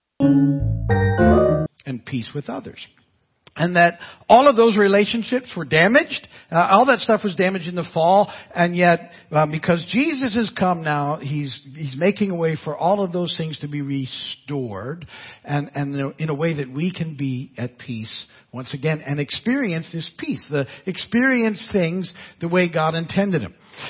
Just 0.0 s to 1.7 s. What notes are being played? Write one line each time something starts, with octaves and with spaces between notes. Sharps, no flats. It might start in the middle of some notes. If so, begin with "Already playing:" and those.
D3 C#4
A1
G2 A#4 G5 A#6
D#2 A3 F4 C5 F#6
F#4 D5 D#5
D#3